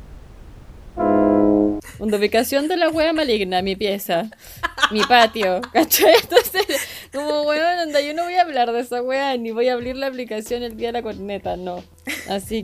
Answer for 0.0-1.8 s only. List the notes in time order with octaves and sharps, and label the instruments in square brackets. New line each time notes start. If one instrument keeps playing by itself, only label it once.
[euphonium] G#2 [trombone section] B3 E4 F4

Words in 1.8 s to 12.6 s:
Una ubicación de la wea maligna, mi pieza. Mi patio. ¿Cachai? Entonces, como weón, anda, yo no voy a hablar de esa wea, ni voy a abrir la aplicación el día de la corneta, no. Así